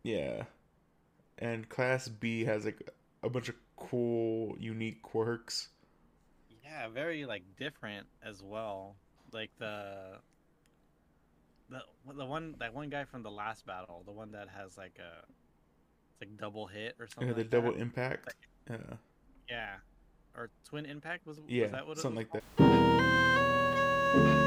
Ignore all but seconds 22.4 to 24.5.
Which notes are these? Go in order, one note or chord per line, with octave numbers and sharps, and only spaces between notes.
E2 B2 G3 C4 E4 A#4
C5
C#5
C#5
D2 D3 F3 A3 C4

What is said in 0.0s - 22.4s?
Yeah. And Class B has like a bunch of cool, unique quirks. Yeah, very like different as well. Like the the the one that one guy from the last battle, the one that has like a it's like double hit or something. Yeah, the like double that. impact. Yeah, Yeah, or twin impact was yeah, was that what it something like called?